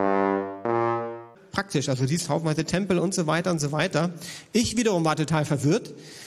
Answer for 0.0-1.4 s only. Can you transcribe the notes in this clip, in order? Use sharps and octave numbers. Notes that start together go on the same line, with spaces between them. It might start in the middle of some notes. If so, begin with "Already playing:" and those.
Already playing: G2
A#2